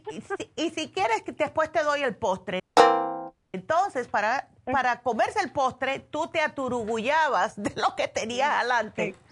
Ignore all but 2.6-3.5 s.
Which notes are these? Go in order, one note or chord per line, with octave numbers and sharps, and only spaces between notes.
E3 A#3 C4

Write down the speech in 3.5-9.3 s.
Entonces, para, para comerse el postre, tú te aturugullabas de lo que tenías adelante.